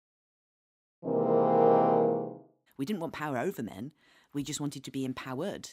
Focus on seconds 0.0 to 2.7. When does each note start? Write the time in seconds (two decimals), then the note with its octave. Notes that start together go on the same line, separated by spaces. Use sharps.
1.05 C3 D#3 E3 G#3 A#3 C4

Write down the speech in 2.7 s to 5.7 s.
We didn't want power over men, we just wanted to be empowered.